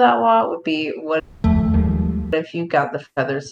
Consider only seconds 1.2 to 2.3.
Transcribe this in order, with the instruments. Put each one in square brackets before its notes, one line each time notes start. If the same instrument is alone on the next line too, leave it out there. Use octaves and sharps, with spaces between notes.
[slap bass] D#2 F3 [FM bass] A3
[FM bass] D#2 [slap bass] F3 G3 G#3